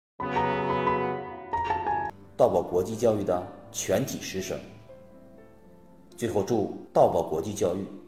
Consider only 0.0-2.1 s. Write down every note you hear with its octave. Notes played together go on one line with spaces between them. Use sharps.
C#3 F#3 B3 B5
A#5
A#5
B5
B5
A#5
A5
G#5